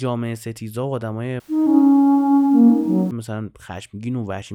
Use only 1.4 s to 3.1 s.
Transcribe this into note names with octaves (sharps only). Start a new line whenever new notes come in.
D#4
C#4
A#3
D#4
F#3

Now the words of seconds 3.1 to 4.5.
مثلا خشمگین و وحشی